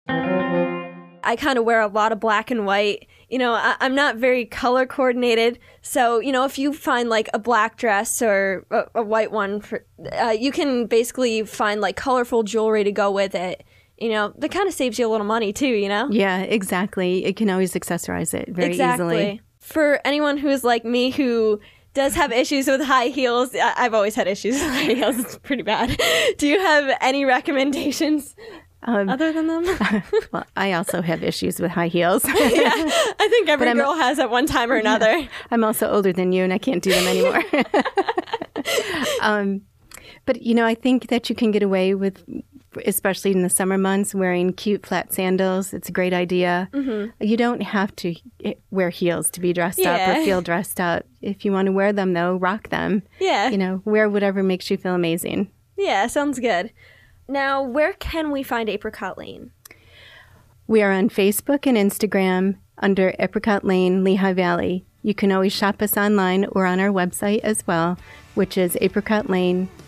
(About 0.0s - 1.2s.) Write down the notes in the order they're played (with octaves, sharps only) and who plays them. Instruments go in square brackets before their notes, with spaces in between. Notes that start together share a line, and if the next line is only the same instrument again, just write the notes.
[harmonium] E3 [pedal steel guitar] C4
[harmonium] F#3 [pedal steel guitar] F4
[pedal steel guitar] C4
[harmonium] F3
[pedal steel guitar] F4